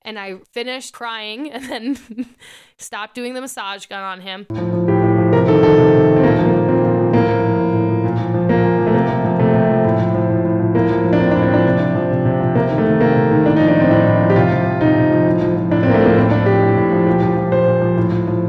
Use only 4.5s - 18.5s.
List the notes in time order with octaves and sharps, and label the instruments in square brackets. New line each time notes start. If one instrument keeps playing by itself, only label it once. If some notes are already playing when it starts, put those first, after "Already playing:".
Already playing: [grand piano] A2
F3
F3
A2 G4
A2
F3
C3 A#4
D#3 A4
D#3 A4
C3
C3
D#3
C4
A#2 A#3
F3
A#3
F3
A#2 C4
A#2
F3
A2 A#3
F3
F3
A2
A2
F3
A#2
F3
F3
A#2 A#3
A#2
F3
A3
C3 A#3
F3
F3
C3 A3
C3
F3
A2
F3
F3
A2
A2
F3
A2 A#3
F3
F3
D4
A2 C4
D4
A2
C4
F3 D4
C3
F3
F3
C3
C3
F3
C3 A#3
D#3
A3
D#3
C3 A#3
C3
D#3
A2 D4
D#4
F3
D4
F3 C4
A2 D4
A2
F3
G4
C3 F4
F3
F3
C3 D#4
C3
F3
A2
F3
F3
A2 D4
C4
A2 A#3
A3
F3 A#3
A2 C4
F3 D4
F3 G4
A2
A2
F3
A#2 G4
F3
F3
A#2 C5
A#2
F3
A2
F3
F3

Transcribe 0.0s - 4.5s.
And I finished crying and then stopped doing the massage gun on him.